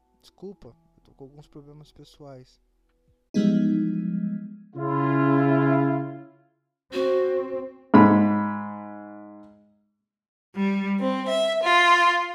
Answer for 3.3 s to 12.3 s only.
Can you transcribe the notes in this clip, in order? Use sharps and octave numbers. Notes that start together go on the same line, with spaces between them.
E3 F3 G3 G#3 B3 D#4
C#3 E4 F4
C4 F#4
G#2 B5
G3
C4
E5
F4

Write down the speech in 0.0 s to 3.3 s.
desculpa, eu tô com alguns problemas pessoais.